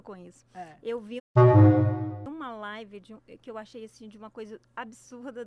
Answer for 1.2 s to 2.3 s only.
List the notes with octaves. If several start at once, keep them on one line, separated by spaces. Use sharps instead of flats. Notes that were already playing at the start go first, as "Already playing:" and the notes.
B2
G#2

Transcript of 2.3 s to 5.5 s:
uma live de, que eu achei assim de uma coisa absurda